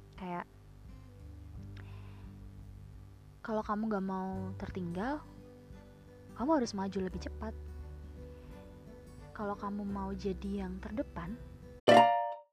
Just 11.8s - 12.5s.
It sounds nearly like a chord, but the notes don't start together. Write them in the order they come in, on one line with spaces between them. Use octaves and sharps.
D5 E5 F5 A#5